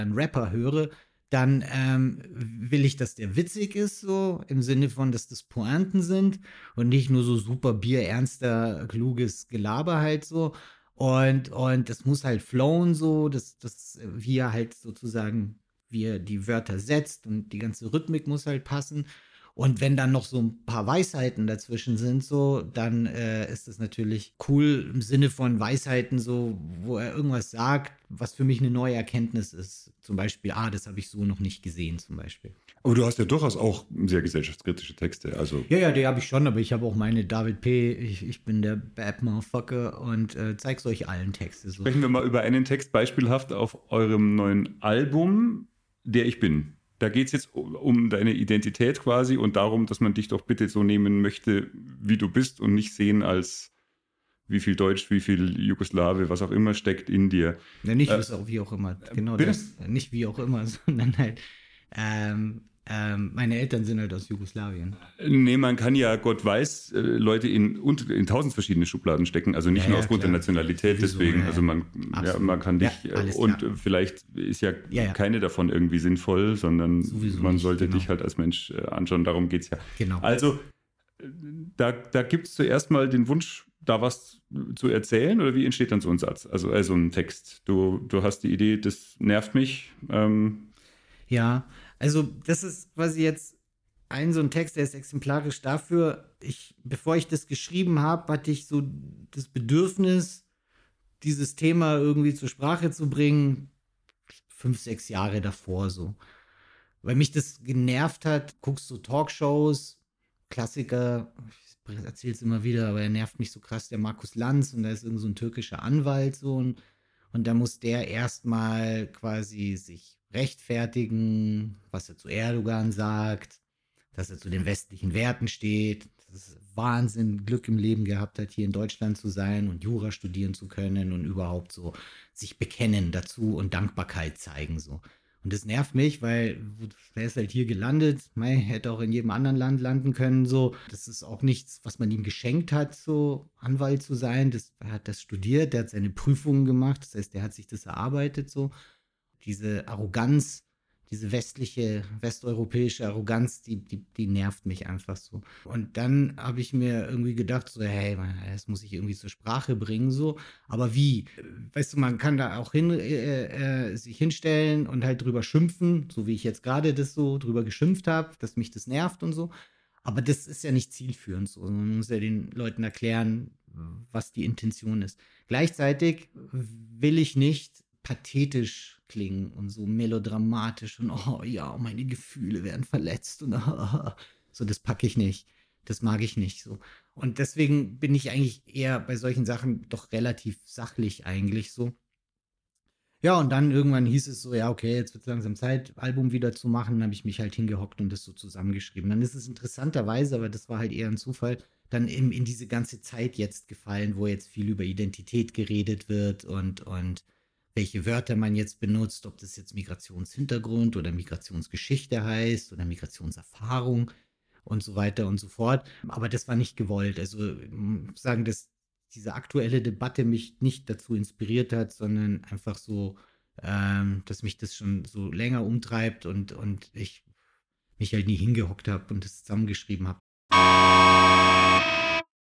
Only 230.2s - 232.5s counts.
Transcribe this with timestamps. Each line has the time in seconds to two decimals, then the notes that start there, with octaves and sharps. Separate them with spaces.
230.52 F#2 D#4 E4 C#6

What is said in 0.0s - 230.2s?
einen Rapper höre, dann ähm, will ich, dass der witzig ist, so im Sinne von, dass das Pointen sind und nicht nur so super bierernster, kluges Gelaber halt so. Und, und das muss halt flowen so, dass, dass wie er halt sozusagen, wie er die Wörter setzt und die ganze Rhythmik muss halt passen. Und wenn dann noch so ein paar Weisheiten dazwischen sind, so, dann äh, ist das natürlich cool im Sinne von Weisheiten, so, wo er irgendwas sagt, was für mich eine neue Erkenntnis ist. Zum Beispiel, ah, das habe ich so noch nicht gesehen, zum Beispiel. Aber du hast ja durchaus auch sehr gesellschaftskritische Texte, also. Ja, ja, die habe ich schon, aber ich habe auch meine David P., ich, ich bin der Bad Motherfucker und äh, zeig's euch allen Texte. So. Sprechen wir mal über einen Text beispielhaft auf eurem neuen Album, Der ich bin. Da geht es jetzt um deine Identität quasi und darum, dass man dich doch bitte so nehmen möchte, wie du bist und nicht sehen als wie viel Deutsch, wie viel Jugoslawe, was auch immer steckt in dir. Ja, nicht äh, wie auch immer, genau bitte? das. Nicht wie auch immer, sondern halt ähm, ähm, meine Eltern sind halt aus Jugoslawien. Nee, man kann ja, Gott weiß, äh, Leute in, in tausend verschiedene Schubladen stecken. Also nicht ja, nur ja, aufgrund klar. der Nationalität, Sowieso, deswegen, ja, also man, ja, man kann dich, und klar. vielleicht ist ja, keine davon irgendwie sinnvoll, sondern Sowieso man nicht, sollte genau. dich halt als Mensch äh, anschauen, darum geht's ja. Genau. Also, da, da gibt's zuerst mal den Wunsch, da was zu erzählen oder wie entsteht dann so ein Satz, also, also ein Text? Du, du hast die Idee, das nervt mich. Ähm, ja, also das ist quasi jetzt ein so ein Text, der ist exemplarisch dafür. Ich, bevor ich das geschrieben habe, hatte ich so das Bedürfnis, dieses Thema irgendwie zur Sprache zu bringen, fünf, sechs Jahre davor so. Weil mich das genervt hat, guckst du Talkshows, Klassiker, ich erzähl's immer wieder, aber er nervt mich so krass, der Markus Lanz und da ist irgend so ein türkischer Anwalt so und, und da muss der erstmal quasi sich rechtfertigen, was er zu Erdogan sagt, dass er zu den westlichen Werten steht, dass er Wahnsinn Glück im Leben gehabt hat, hier in Deutschland zu sein und Jura studieren zu können und überhaupt so sich bekennen dazu und Dankbarkeit zeigen so. Und das nervt mich, weil er ist halt hier gelandet, mei, hätte auch in jedem anderen Land landen können, so. Das ist auch nichts, was man ihm geschenkt hat, so Anwalt zu sein. Das, er hat das studiert, der hat seine Prüfungen gemacht, das heißt, der hat sich das erarbeitet, so diese Arroganz, diese westliche, westeuropäische Arroganz, die, die, die nervt mich einfach so. Und dann habe ich mir irgendwie gedacht, so, hey, das muss ich irgendwie zur Sprache bringen, so. Aber wie? Weißt du, man kann da auch hin, äh, äh, sich hinstellen und halt drüber schimpfen, so wie ich jetzt gerade das so drüber geschimpft habe, dass mich das nervt und so. Aber das ist ja nicht zielführend so. Man muss ja den Leuten erklären, was die Intention ist. Gleichzeitig will ich nicht pathetisch klingen und so melodramatisch und oh ja, meine Gefühle werden verletzt und oh, so, das packe ich nicht. Das mag ich nicht so. Und deswegen bin ich eigentlich eher bei solchen Sachen doch relativ sachlich eigentlich so. Ja, und dann irgendwann hieß es so, ja, okay, jetzt wird es langsam Zeit, Album wieder zu machen. Dann habe ich mich halt hingehockt und das so zusammengeschrieben. Dann ist es interessanterweise, aber das war halt eher ein Zufall, dann in, in diese ganze Zeit jetzt gefallen, wo jetzt viel über Identität geredet wird und, und welche Wörter man jetzt benutzt, ob das jetzt Migrationshintergrund oder Migrationsgeschichte heißt oder Migrationserfahrung und so weiter und so fort. Aber das war nicht gewollt. Also sagen, dass diese aktuelle Debatte mich nicht dazu inspiriert hat, sondern einfach so, ähm, dass mich das schon so länger umtreibt und, und ich mich halt nie hingehockt habe und das zusammengeschrieben habe.